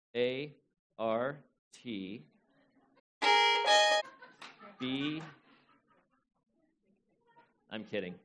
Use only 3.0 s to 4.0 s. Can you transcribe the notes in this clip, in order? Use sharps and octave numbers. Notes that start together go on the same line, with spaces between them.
G#4 A#4
D#5 G#5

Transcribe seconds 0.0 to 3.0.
A R T